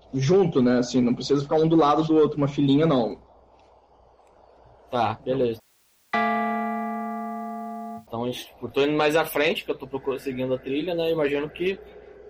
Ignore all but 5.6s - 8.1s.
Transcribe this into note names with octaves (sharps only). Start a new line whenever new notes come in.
A3 F5 G#5 D6 B6